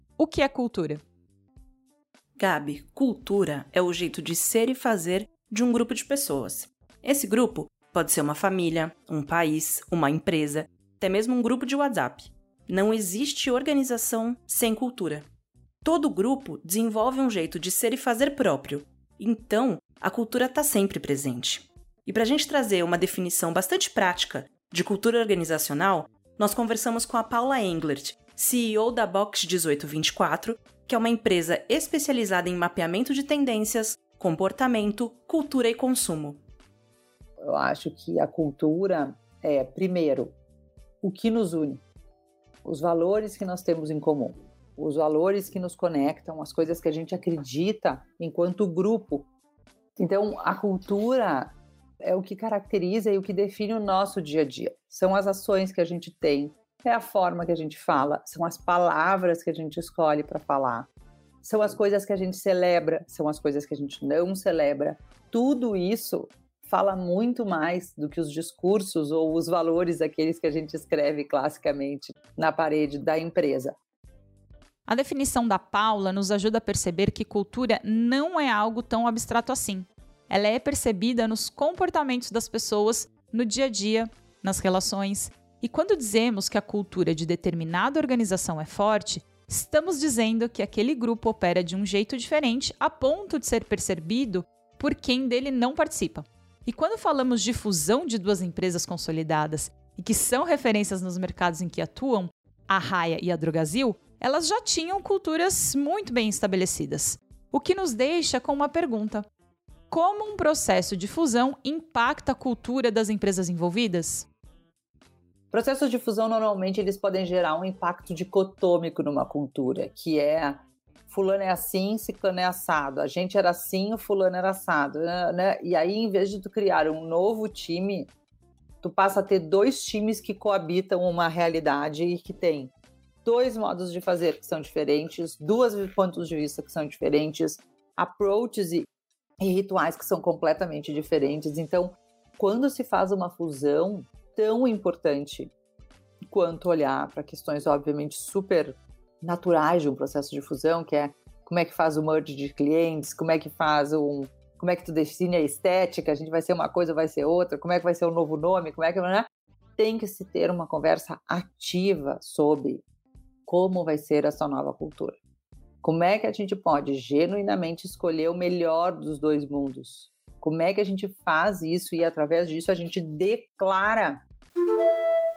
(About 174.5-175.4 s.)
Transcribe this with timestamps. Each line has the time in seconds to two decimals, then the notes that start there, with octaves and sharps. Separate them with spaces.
174.56 F4
174.67 A4
174.78 E5